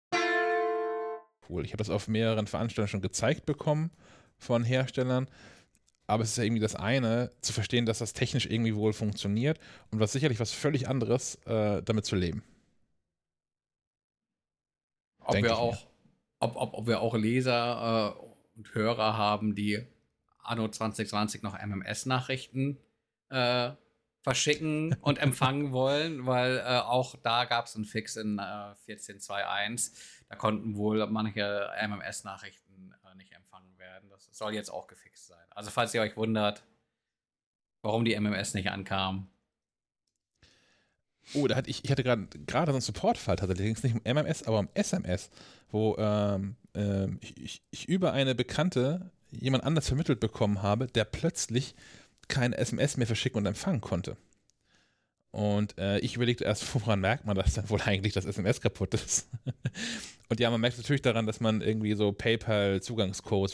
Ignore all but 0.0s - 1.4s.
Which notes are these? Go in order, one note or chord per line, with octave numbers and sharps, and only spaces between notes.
A3 E4 F4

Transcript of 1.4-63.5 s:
cool. Ich habe das auf mehreren Veranstaltungen schon gezeigt bekommen von Herstellern, aber es ist ja irgendwie das eine, zu verstehen, dass das technisch irgendwie wohl funktioniert und was sicherlich was völlig anderes, äh, damit zu leben. Ob Denk wir auch, ob, ob, ob wir auch Leser äh, und Hörer haben, die anno 2020 noch MMS-Nachrichten äh, verschicken und empfangen wollen, weil äh, auch da gab es einen Fix in äh, 14.2.1. Da konnten wohl manche MMS-Nachrichten äh, nicht empfangen werden. Das soll jetzt auch gefixt sein. Also falls ihr euch wundert, warum die MMS nicht ankam. Oh, da hatte ich, ich hatte gerade so einen Support-Fall tatsächlich, nicht um MMS, aber um SMS, wo ähm, ähm, ich, ich, über eine Bekannte jemand anders vermittelt bekommen habe, der plötzlich keine SMS mehr verschicken und empfangen konnte. Und äh, ich überlegte erst, woran merkt man das dann wohl eigentlich, dass SMS kaputt ist? und ja, man merkt natürlich daran, dass man irgendwie so PayPal-Zugangscodes,